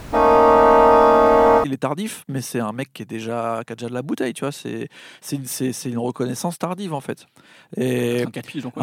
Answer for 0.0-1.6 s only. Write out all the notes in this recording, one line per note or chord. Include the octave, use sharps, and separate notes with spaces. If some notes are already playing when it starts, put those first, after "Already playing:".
A3 A#3 C#4 D#4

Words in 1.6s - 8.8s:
il est tardif, mais c'est un mec qui est déjà, qui a déjà de la bouteille, tu vois. C'est, c'est une, une reconnaissance tardive en fait. Et 34 piges, donc, ouais.